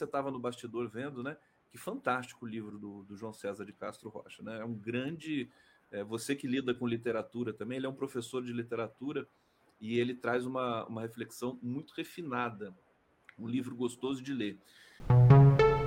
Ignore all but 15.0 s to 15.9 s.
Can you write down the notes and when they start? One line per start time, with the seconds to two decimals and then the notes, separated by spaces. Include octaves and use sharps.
15.10 B2
15.30 C#3
15.59 A4